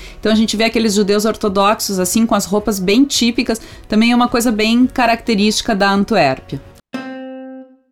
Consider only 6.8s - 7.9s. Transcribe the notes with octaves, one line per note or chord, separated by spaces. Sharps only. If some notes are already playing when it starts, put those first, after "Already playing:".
C4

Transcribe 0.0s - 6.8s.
Então a gente vê aqueles judeus ortodoxos, assim, com as roupas bem típicas. Também é uma coisa bem característica da Antuérpia.